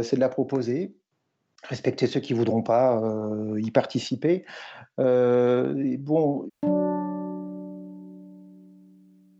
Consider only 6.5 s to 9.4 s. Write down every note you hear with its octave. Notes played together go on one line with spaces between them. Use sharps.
F#3 D4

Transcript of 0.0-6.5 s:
c'est de la proposer, respecter ceux qui voudront pas euh, y participer. bon,